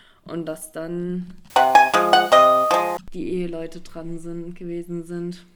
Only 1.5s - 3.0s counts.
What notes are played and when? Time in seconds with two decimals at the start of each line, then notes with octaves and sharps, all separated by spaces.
1.56 C3 F#5
1.75 G#5
1.94 F3 G#3
2.13 F#5
2.32 C3 D#5
2.71 F3 G#3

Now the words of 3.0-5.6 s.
die Eheleute dran sind, gewesen sind.